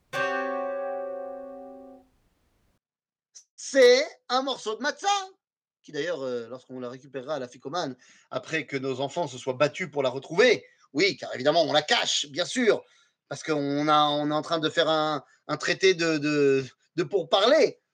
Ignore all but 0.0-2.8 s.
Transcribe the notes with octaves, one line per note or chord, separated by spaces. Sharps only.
C4 F#4 G4 C#5